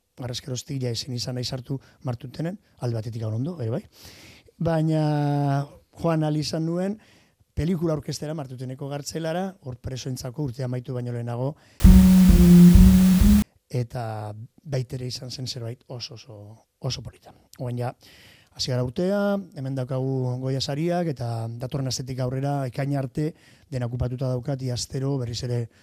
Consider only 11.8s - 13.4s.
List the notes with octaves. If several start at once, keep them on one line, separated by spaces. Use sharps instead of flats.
F#3
F3
F#3
G#3